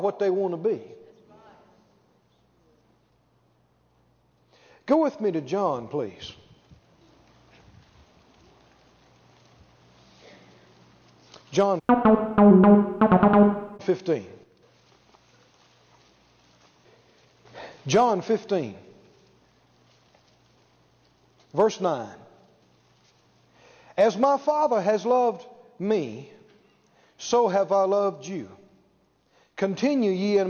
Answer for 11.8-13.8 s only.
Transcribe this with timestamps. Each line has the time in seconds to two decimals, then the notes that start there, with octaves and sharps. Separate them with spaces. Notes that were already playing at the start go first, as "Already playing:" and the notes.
11.89 B3
12.05 A3
12.38 G#3
12.50 F#3
12.63 G#3
13.01 A3
13.12 F#3
13.23 G#3
13.33 G#3